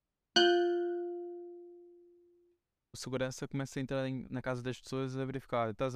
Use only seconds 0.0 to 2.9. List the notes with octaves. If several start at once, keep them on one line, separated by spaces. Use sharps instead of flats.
F4 F#6 G6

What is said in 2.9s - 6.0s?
segurança começa a entrar em, na casa das pessoas a verificar: estás